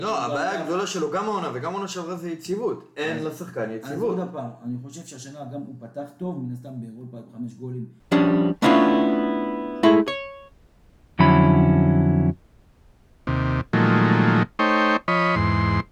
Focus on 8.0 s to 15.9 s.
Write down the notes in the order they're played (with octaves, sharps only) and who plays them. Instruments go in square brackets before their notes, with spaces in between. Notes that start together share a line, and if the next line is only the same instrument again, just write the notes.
[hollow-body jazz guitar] F3 G3 C#4 D4
A3 B3 C#4 D4 E4 F4
G#3 A3 E4
C#5
[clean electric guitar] F2 D3 F#3 C#4 E4 B5
[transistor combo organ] D#2 C3
A#2 D#3 F3 F#3 G#3 A3
A3 D#4 C5 C#5 G5
F3 C#5 D#5 B5
E2 G#2 C6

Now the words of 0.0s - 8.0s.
לא, הבעיה. הגדולה שלו, גם העונה וגם העונה שעברה זה יציבות. אין אז- לשחקן אז יציבות. עוד פעם, אני חושב שהשנה גם הוא פתח טוב, מן הסתם באירופה חמש גולים